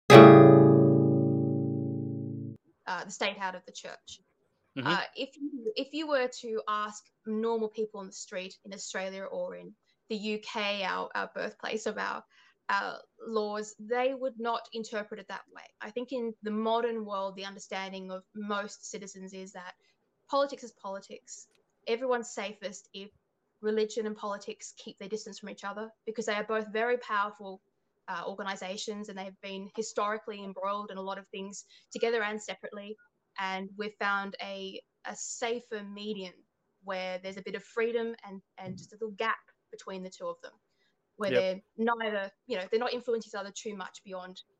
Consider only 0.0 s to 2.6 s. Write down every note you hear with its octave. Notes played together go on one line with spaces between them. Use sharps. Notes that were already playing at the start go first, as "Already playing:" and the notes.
A2 C#3 G3 G#4